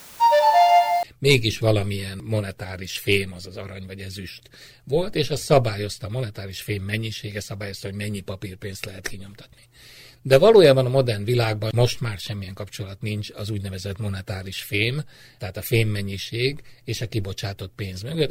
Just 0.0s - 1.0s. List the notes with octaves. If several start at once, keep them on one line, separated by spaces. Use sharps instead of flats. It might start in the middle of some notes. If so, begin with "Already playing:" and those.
A#5
D5
A5
F5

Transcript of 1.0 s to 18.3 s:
mégis valamilyen monetáris fém, az az arany vagy ezüst volt, és az szabályozta, a monetáris fém mennyisége szabályozta, hogy mennyi papírpénzt lehet kinyomtatni. De valójában a modern világban most már semmilyen kapcsolat nincs az úgynevezett monetáris fém, tehát a fém mennyiség és a kibocsátott pénz mögött.